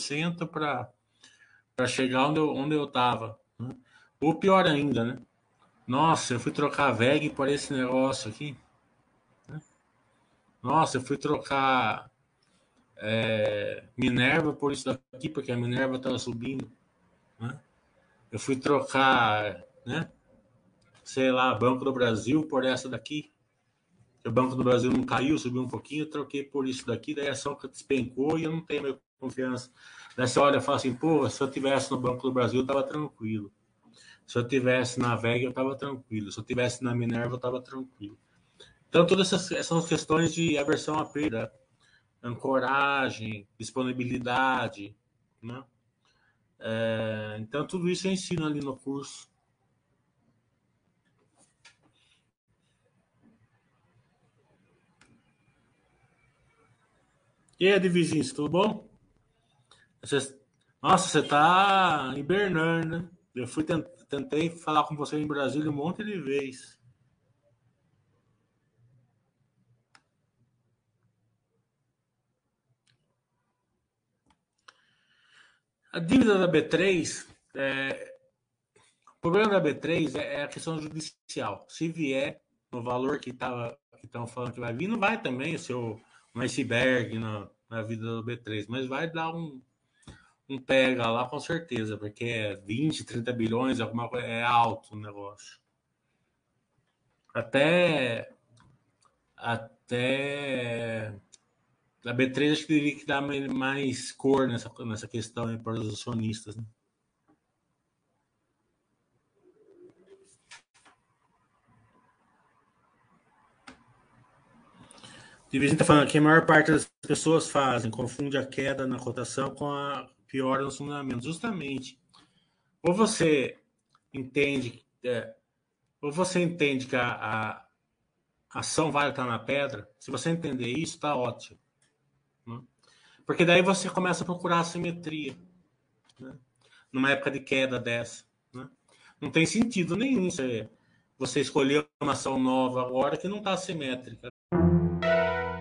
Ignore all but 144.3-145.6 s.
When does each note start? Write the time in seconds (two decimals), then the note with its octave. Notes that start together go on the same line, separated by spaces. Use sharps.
144.52 F2 E3 F3
145.02 A#4 B4 E5 F#5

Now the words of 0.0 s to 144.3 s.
cento para chegar onde eu, onde eu tava. Né? Ou pior ainda, né? Nossa, eu fui trocar a VEG por esse negócio aqui. Né? Nossa, eu fui trocar é, Minerva por isso daqui, porque a Minerva estava subindo. Né? Eu fui trocar, né? sei lá, Banco do Brasil por essa daqui. O Banco do Brasil não caiu, subiu um pouquinho, eu troquei por isso daqui, daí a ação despencou e eu não tenho minha confiança. Daí você olha e fala assim, pô, se eu tivesse no Banco do Brasil, eu tava tranquilo. Se eu tivesse na Vega, eu tava tranquilo. Se eu tivesse na Minerva, eu tava tranquilo. Então, todas essas são questões de aversão à perda, ancoragem, disponibilidade, né? É, então, tudo isso eu ensino ali no curso. E aí, Divizinho, tudo bom? Você... Nossa, você tá hibernando, né? Eu fui tentei falar com você em Brasília um monte de vezes. A dívida da B3, é, o problema da B3 é, é, a questão judicial. Se vier no valor que estava que estão falando que vai vir, não vai também o seu um iceberg na, na vida do B3, mas vai dar um, um pega lá com certeza, porque é 20, 30 bilhões, alguma coisa, é alto o negócio. Até até a B3 acho que teria que dar mais cor nessa, nessa questão para os acionistas. Né? Division está falando que a maior parte das pessoas fazem, confunde a queda na cotação com a piora nos fundamentos. Justamente. Ou você entende, é, ou você entende que a, a ação vai estar na pedra. Se você entender isso, está ótimo. Né? Porque daí você começa a procurar a simetria. Né? Numa época de queda dessa. Né? Não tem sentido nenhum você, você escolher uma ação nova agora que não está simétrica.